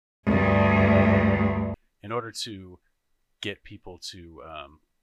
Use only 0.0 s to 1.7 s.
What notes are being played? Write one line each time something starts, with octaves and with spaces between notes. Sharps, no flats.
D2 G2